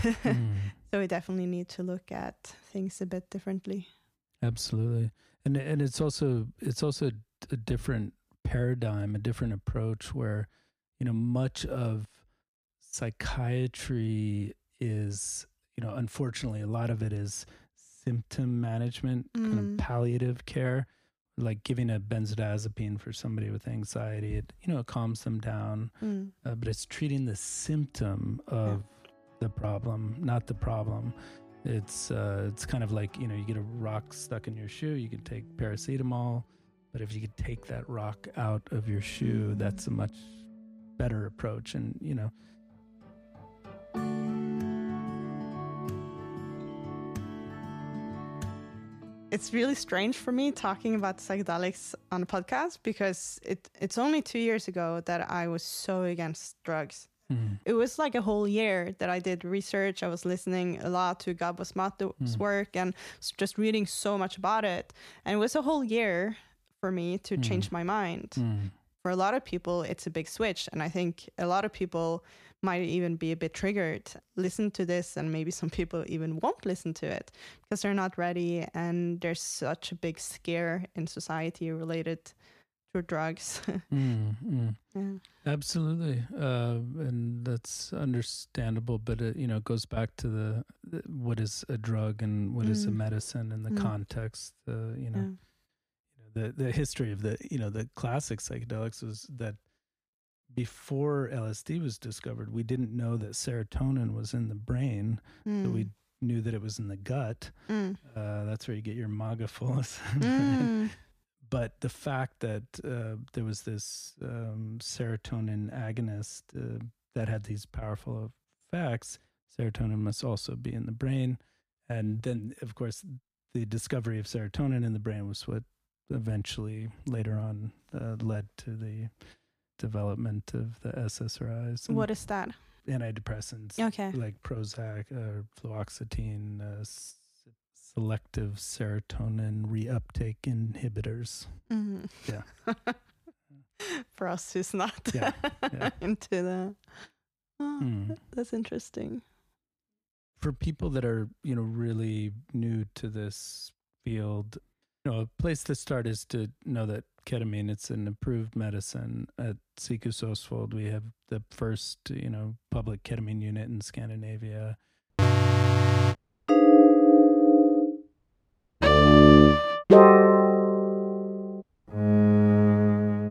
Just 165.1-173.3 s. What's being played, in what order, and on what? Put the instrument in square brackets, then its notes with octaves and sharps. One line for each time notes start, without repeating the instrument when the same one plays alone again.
[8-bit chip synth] G2 B2
[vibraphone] D4 D#4 G#4 B4 C5 F5
[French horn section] D2 [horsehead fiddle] D5
[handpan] G3 F#4 G4 A4 C5 D#5
[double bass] G#2 G#3